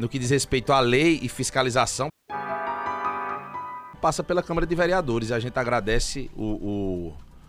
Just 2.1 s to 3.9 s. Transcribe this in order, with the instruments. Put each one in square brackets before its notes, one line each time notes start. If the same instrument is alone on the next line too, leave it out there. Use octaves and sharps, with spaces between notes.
[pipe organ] C#3 G3 B3 G4 [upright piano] G#5
[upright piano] E5
A#5
B5
D#6
D#6
B5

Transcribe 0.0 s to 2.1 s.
no que diz respeito à lei e fiscalização,